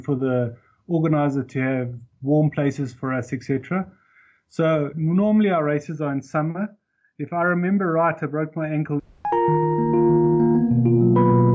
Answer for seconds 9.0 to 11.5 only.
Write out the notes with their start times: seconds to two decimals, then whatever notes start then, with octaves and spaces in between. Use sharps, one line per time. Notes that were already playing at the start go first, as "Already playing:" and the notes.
9.25 G#5
9.32 F4 A#4 A#5
9.48 D#3
9.63 D#3
9.78 A#3
9.94 F4
10.09 D#3
10.24 D#3
10.40 A#3
10.55 B3
10.71 B2
10.86 F4
11.01 F#3
11.16 B3 B4 B5
11.31 B2